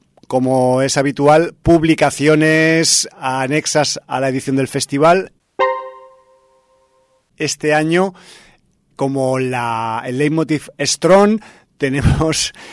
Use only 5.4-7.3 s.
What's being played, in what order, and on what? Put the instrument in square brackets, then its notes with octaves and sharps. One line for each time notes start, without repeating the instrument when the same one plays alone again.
[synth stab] G4 C5 A#5 C6